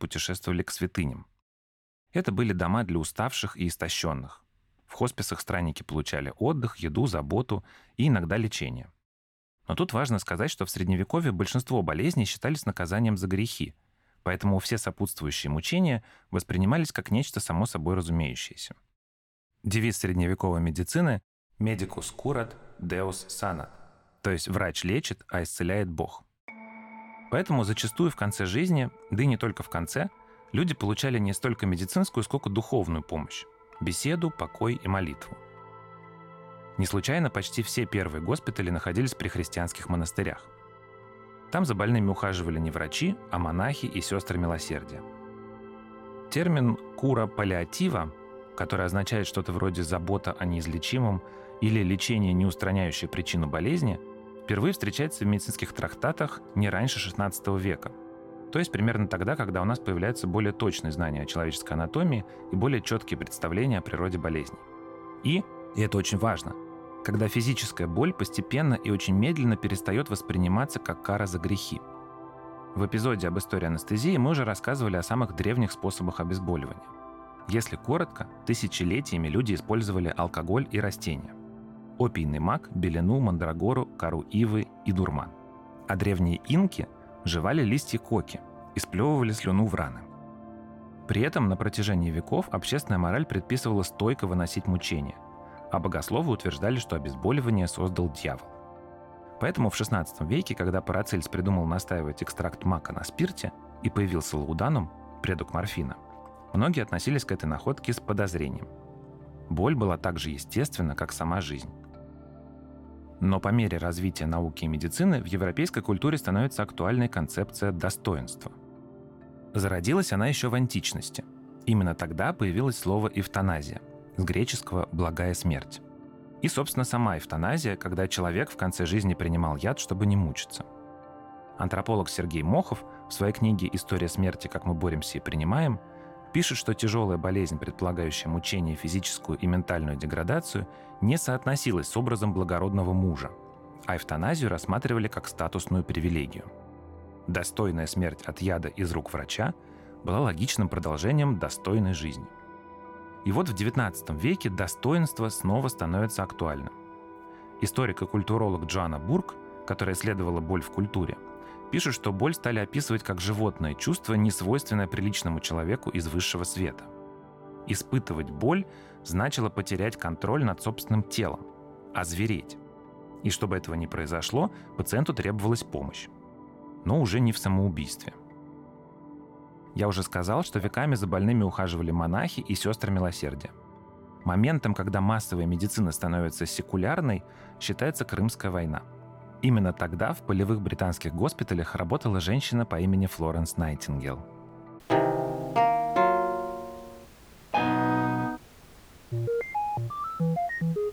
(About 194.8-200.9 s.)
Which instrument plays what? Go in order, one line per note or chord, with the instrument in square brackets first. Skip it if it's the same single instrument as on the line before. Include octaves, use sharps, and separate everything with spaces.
[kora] C3 D#3 E3
A#3 A#4
F#3 F4
[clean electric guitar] B1 G#5 [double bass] B3 D#4
[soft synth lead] A#2
A#4
C7
G#5
A#2
D6
E6
E3
F5
A#6
E3
G#4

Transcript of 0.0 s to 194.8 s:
путешествовали к святыням. Это были дома для уставших и истощенных. В хосписах странники получали отдых, еду, заботу и иногда лечение. Но тут важно сказать, что в Средневековье большинство болезней считались наказанием за грехи, поэтому все сопутствующие мучения воспринимались как нечто само собой разумеющееся. Девиз средневековой медицины «Medicus curat, Deus sanat», то есть врач лечит, а исцеляет Бог. Поэтому зачастую в конце жизни, да и не только в конце, люди получали не столько медицинскую, сколько духовную помощь– беседу, покой и молитву. Не случайно почти все первые госпитали находились при христианских монастырях. Там за больными ухаживали не врачи, а монахи и сестры милосердия. Термин «кура паллиатива», который означает что-то вроде «забота о неизлечимом» или «лечение, не устраняющее причину болезни», впервые встречается в медицинских трактатах не раньше XVI века. То есть примерно тогда, когда у нас появляются более точные знания о человеческой анатомии и более четкие представления о природе болезней. И, и это очень важно, когда физическая боль постепенно и очень медленно перестает восприниматься как кара за грехи. В эпизоде об истории анестезии мы уже рассказывали о самых древних способах обезболивания. Если коротко, тысячелетиями люди использовали алкоголь и растения. Опийный мак, белину, мандрагору, кору ивы и дурман. А древние инки жевали листья коки и сплевывали слюну в раны. При этом на протяжении веков общественная мораль предписывала стойко выносить мучения, а богословы утверждали, что обезболивание создал дьявол. Поэтому в XVI веке, когда Парацельс придумал настаивать экстракт мака на спирте и появился лауданум, предок морфина, многие относились к этой находке с подозрением. Боль была так же естественна, как сама жизнь. Но по мере развития науки и медицины в европейской культуре становится актуальной концепция достоинства. Зародилась она еще в античности. Именно тогда появилось слово «эвтаназия», с греческого «благая смерть». И, собственно, сама эвтаназия, когда человек в конце жизни принимал яд, чтобы не мучиться. Антрополог Сергей Мохов в своей книге «История смерти. Как мы боремся и принимаем» пишет, что тяжелая болезнь, предполагающая мучение, физическую и ментальную деградацию, не соотносилась с образом благородного мужа, а эвтаназию рассматривали как статусную привилегию. Достойная смерть от яда из рук врача была логичным продолжением достойной жизни. И вот в XIX веке достоинство снова становится актуальным. Историк и культуролог Джоанна Бург, которая исследовала боль в культуре, пишет, что боль стали описывать как животное чувство, не свойственное приличному человеку из высшего света. Испытывать боль значило потерять контроль над собственным телом, озвереть. И чтобы этого не произошло, пациенту требовалась помощь. Но уже не в самоубийстве– я уже сказал, что веками за больными ухаживали монахи и сестры милосердия. Моментом, когда массовая медицина становится секулярной, считается Крымская война. Именно тогда в полевых британских госпиталях работала женщина по имени Флоренс Найтингел.